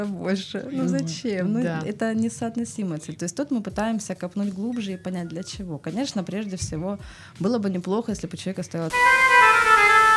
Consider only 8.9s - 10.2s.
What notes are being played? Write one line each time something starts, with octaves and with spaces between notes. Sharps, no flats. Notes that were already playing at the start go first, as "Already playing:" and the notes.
B4
C5
C5
B4
A4
A#4
A4
G#4
A4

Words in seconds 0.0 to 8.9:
больше? Ну зачем? Ну, да. это несоотносимая цель. То есть тут мы пытаемся копнуть глубже и понять, для чего. Конечно, прежде всего, было бы неплохо, если бы у человека стояла